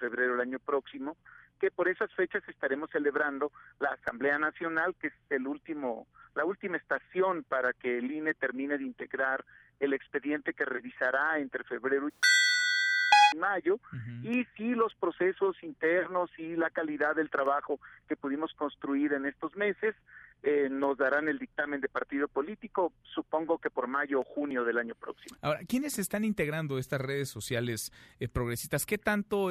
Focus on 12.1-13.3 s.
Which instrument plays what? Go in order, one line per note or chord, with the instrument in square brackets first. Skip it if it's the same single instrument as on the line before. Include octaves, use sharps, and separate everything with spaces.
[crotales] F#6 G6 B6
[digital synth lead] G#5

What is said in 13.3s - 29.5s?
y mayo y si los procesos internos y la calidad del trabajo que pudimos construir en estos meses eh, nos darán el dictamen de partido político, supongo que por mayo o junio del año próximo. Ahora, ¿quiénes están integrando estas redes sociales eh, progresistas? ¿Qué tanto